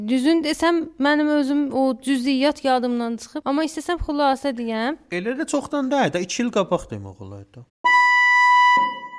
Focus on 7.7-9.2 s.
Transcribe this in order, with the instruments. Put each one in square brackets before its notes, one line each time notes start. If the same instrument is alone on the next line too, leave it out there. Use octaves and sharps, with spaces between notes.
[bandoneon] B5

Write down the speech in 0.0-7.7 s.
Düzün desəm mənim özüm o cüziyyat yadımdan çıxıb, amma istəsəm xülasə deyəm. Elə də çoxdan deyil, də 2 il qabaq demək olar da.